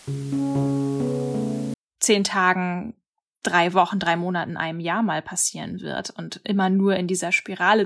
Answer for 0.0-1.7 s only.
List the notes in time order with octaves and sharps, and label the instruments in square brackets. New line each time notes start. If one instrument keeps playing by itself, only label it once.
[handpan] C#3
C#4
C#3
B3
A3